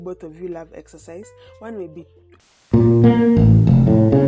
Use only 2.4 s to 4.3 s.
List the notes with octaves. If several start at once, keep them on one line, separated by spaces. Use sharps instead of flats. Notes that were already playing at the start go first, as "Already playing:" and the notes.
A#2
A#3
A1
F1
A2
C#3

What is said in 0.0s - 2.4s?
both of you love exercise. One may be